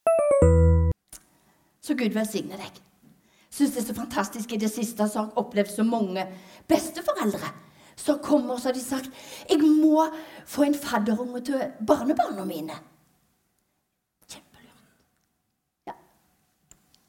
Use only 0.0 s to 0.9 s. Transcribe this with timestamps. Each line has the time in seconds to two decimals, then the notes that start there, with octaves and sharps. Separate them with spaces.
0.07 E5
0.19 D5
0.31 C#5
0.42 E2 B4